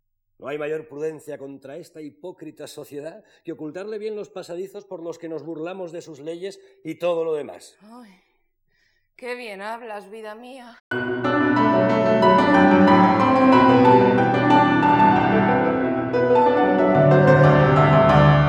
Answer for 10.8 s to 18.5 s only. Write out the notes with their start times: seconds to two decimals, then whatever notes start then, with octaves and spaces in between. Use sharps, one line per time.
10.91 B2 F#6
11.08 B2
11.24 D4 E6
11.40 B2
11.56 A3 B5
11.73 F#3
11.89 A3
12.06 A3
12.22 F#3 B5
12.38 D4
12.54 F#2 G5
12.71 F#2
12.87 A2 B5
13.04 A2
13.20 C4 C6
13.36 C4
13.52 B2 B5
13.69 B3
13.85 G3 A5
14.01 B2
14.17 E3 G5
14.34 D4
14.50 D4 A5
14.66 E3
14.82 C2 A5
14.99 B2 A5
15.11 F#5
15.16 C2 G5
15.32 E4 A4
15.48 C4 B4
15.65 E4
15.81 B2
15.97 E4
16.13 B3 B4
16.30 B3
16.35 A5
16.46 D4
16.57 F#5
16.62 F#3
16.78 F#3 E5
16.95 D3 D5
17.11 F#3 C5
17.27 D3 C5
17.43 D2 D5
17.60 C3
17.76 D2 E5
17.93 D2
18.09 D2 D5